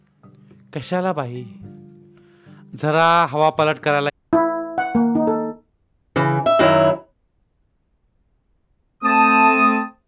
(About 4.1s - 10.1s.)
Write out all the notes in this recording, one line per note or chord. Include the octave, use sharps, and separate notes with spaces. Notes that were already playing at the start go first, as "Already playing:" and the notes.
E4
F#5
A#3
D#4
A4
C#3 E3
E5
F#2 D#3 F#3 E4
A3 C4 A5 D#6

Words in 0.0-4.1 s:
कशाला बाई? जरा हवा पलट करायला